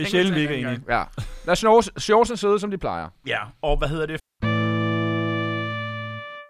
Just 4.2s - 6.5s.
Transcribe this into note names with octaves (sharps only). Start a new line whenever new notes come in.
A2 E3 D5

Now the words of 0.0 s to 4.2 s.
Det er sjældent, vi ikke enige. Ja. Lad shorts, shortsen sidde, som de plejer. Ja, og hvad hedder det?